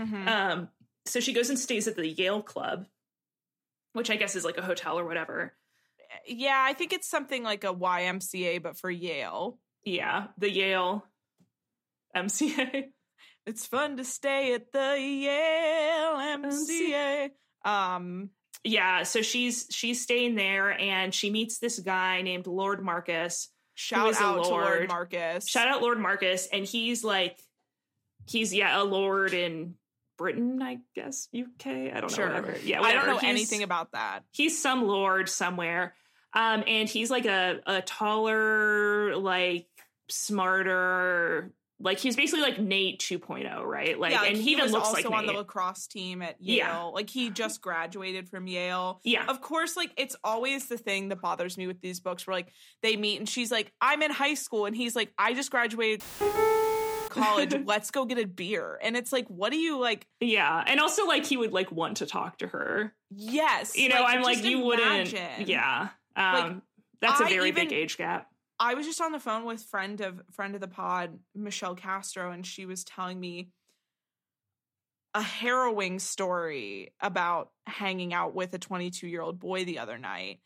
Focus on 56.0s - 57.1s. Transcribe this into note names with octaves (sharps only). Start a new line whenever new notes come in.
G#4
A4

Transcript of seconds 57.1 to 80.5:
college. Let's go get a beer. And it's like, what do you like? yeah and also like he would like want to talk to her Yes. you know i'm like you imagine. wouldn't yeah um Like, that's a very big age gap I was just on the phone with friend of friend of the pod, Michelle Castro, and she was telling me a harrowing story about hanging out with a 22 year old boy the other night.